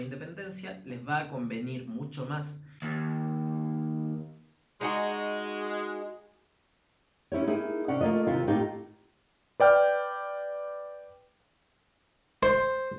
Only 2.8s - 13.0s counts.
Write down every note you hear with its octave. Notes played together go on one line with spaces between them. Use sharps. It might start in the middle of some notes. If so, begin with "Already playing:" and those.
D#2
G#3 D#4 F#4 G#4
C#4 E4 G4 C#5
A#3 D#4 E4 G#4
C3 C#4 D4 F#5
A3 A#3 F4 D#5
D#2 C3 F4
A2 C4 D#4 F4 G4
B4 D5 G5 F6
C5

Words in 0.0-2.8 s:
de independencia, les va a convenir mucho más